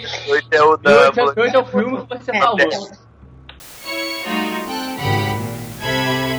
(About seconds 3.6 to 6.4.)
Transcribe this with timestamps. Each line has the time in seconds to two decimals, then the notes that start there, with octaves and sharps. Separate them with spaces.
3.83 E4 C#5 C#7
4.24 G3 A3 D#4 F4 F#4
4.66 C4 A4 G5 F#6
4.98 G#1 C#3 G4 F#5 B5
5.36 A#2
5.80 C2 C3 A4 E5 B5 G#6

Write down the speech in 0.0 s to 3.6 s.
18 é o da. 1808 é o filme que você É, falou. é.